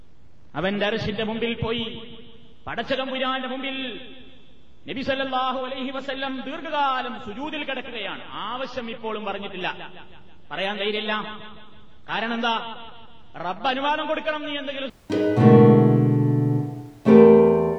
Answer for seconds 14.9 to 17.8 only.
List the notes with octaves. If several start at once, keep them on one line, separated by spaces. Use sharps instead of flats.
D#4 E4 G#4 B4 D#5
B2 D3 G#3 A3 E4 A#4
E2 A3 C4 G4 A#4 B4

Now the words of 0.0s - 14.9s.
അവന്റെ അരശിന്റെ മുമ്പിൽ പോയി. പടച്ചതമ്പുരാന്റെ മുമ്പിൽ നബി സല്ലല്ലാഹു അലൈഹി വസല്ലം ദീർഘകാലം സുജൂതിൽ കിടക്കുകയാണ്. ആവശ്യം ഇപ്പോഴും പറഞ്ഞിട്ടില്ല. പറയാൻ ധൈര്യമില്ല കാരണം എന്താ? റബ്ബ് അനുവാദം കൊടുക്കണം നീ എന്തെങ്കിലും